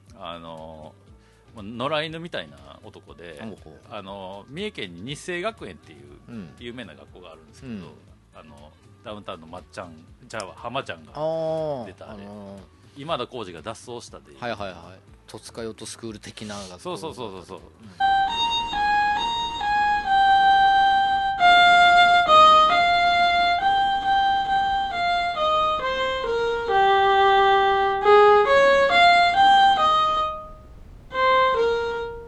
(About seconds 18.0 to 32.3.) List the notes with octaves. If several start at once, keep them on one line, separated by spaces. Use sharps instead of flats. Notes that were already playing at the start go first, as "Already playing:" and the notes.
Already playing: G5
A#5
G#5
A#5
G#5
G5
F5
D#5
F5
G5
G5
G5
F5
D#5
C5
A#4
G4
G#4
C#5
F5
G5
D#5
C5
A#4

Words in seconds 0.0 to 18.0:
あの野良犬みたいな男で、あの三重県に日生学園っていううん。有名な学校があるんですけど、うん。あのダウンタウンのまっちゃんじゃあ浜ちゃんが出たあれ。あのー。今田耕司が脱走したで、はいはいはい戸塚ヨットスクール的な学校そうそうそうそうそう、